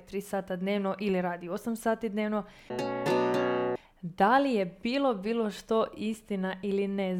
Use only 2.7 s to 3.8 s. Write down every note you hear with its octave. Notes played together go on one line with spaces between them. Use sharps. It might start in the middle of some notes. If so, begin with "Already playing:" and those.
Already playing: B2 A3
C#4
B2 F#3 B3 D4
C#4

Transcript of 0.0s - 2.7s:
3 sata dnevno ili radi 8 sati dnevno,